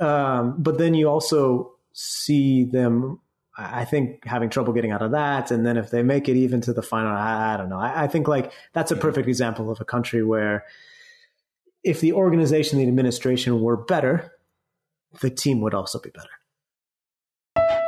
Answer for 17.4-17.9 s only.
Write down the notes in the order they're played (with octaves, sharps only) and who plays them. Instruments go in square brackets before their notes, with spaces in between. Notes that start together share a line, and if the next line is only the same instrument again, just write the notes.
[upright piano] E5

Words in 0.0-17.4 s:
Um, but then you also see them I think having trouble getting out of that. And then if they make it even to the final, I, I don't know. I, I, think like that's a perfect example of a country where if the organization, the administration were better, the team would also be better.